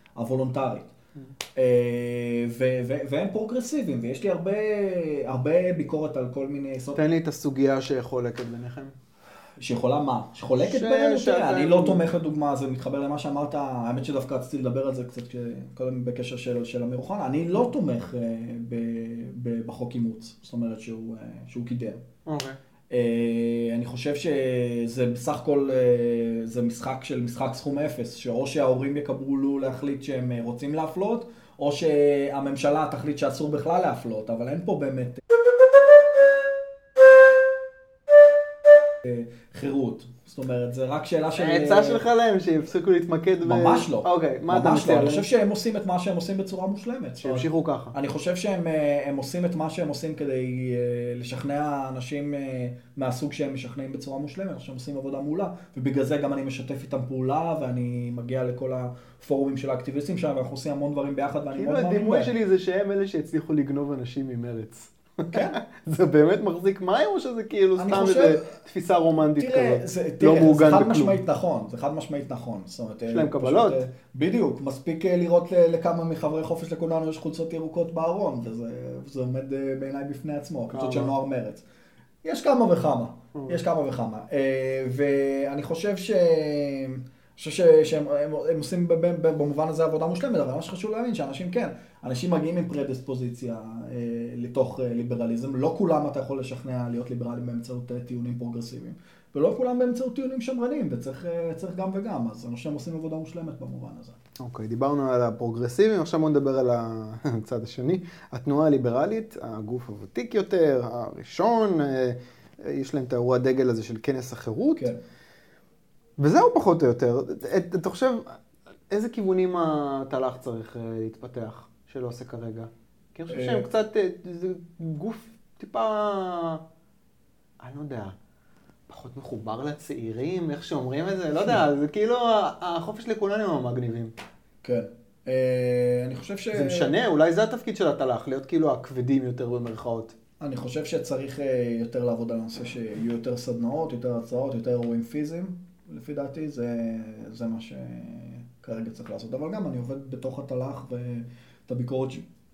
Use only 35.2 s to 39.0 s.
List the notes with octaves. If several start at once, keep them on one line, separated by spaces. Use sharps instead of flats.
A#4
B4
C5
C#5
D5
C#5
C5
D5
D5